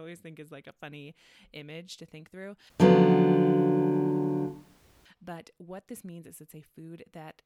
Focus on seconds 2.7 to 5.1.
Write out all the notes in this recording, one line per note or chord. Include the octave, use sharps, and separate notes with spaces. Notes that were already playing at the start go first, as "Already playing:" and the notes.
D3 F3 F#3 B3 C#4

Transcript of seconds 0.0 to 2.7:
always think is like a funny image to think through.